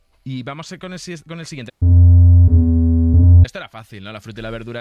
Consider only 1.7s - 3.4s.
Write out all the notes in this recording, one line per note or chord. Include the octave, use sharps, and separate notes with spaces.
F2
E2
F2